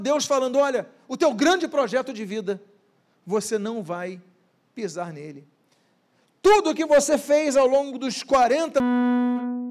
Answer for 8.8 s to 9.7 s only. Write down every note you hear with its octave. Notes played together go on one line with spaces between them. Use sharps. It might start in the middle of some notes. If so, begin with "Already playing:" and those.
Already playing: B3